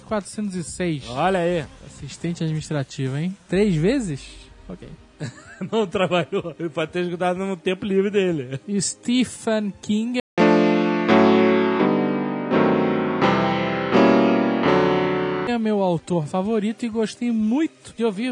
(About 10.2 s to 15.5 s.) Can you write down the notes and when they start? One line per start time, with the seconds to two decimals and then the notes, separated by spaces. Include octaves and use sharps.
10.38 F3 A3 D4
11.08 A2 F#3 A3 C#4 F#4
11.79 D3 G3 B3 D#4
12.51 G2 D#3 F#3 A3 C4
13.21 F2 C3 E3 G3 C4
13.92 B2 G3 A#3 C#4 E4
14.63 F2 D3 F#3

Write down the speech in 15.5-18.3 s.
é meu autor favorito e gostei muito de ouvir